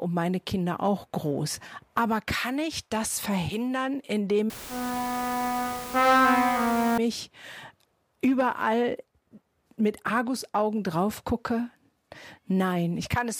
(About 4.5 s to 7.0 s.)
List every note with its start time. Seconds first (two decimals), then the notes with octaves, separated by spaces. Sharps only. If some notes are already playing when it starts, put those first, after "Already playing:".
4.69 B3
5.94 C4
6.25 B3
6.56 A#3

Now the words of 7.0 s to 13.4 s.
ich überall mit Argusaugen drauf gucke? Nein, ich kann es